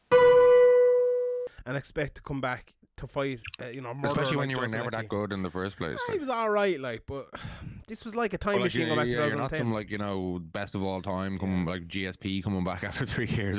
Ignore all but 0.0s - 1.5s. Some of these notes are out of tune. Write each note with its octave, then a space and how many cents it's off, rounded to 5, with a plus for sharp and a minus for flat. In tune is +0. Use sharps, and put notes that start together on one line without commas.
B4 +0 B5 +25 D6 +0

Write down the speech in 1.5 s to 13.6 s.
and expect to come back to fight, uh, you know, Especially when like you were never that good in the first place. Like. he was all right, like, but this was like a time But, like, machine you- back to yeah, you're not some like you know best of all time coming like GSP coming back after three years